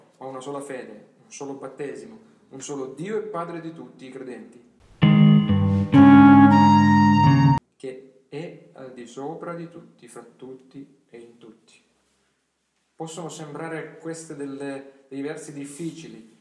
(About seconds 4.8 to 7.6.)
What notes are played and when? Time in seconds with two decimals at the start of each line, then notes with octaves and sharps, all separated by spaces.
5.03 D#3 G#3
5.49 G2
5.94 G#2 D3 C#4
6.51 A#5
7.24 D#2 C#3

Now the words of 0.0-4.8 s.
ma una sola fede, un solo battesimo, un solo Dio e Padre di tutti i credenti,